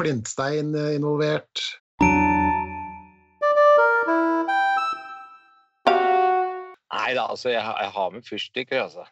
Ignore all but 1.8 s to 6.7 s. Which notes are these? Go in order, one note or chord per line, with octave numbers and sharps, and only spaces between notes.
E2 F#3 D4 A5 A#5 D7 D#7
D5
D5
A#4
E4
G5
E6
F#4 G4 F5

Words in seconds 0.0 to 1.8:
flintstein eh, involvert?